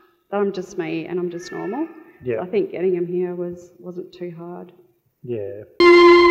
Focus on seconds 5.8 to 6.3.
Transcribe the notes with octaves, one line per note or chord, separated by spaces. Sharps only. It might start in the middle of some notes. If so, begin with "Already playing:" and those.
Already playing: F4 C6